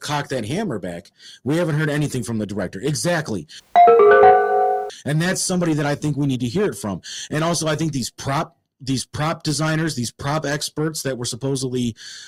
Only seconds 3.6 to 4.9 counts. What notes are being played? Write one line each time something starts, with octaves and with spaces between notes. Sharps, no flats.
F5
A#4
G#4
C5
F#5